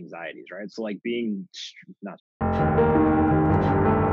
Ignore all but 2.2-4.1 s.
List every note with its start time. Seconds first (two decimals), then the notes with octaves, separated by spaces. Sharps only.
2.41 F1
2.59 D#2
2.78 A#3
2.95 D#3
3.13 F1
3.31 D#2
3.50 G1
3.68 G2
3.85 A3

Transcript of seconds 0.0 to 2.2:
anxieties right? So like being not